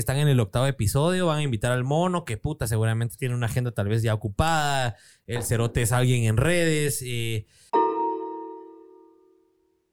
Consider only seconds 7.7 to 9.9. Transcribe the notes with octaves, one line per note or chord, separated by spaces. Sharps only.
E4 F#4 A4 A#4 F5 A#5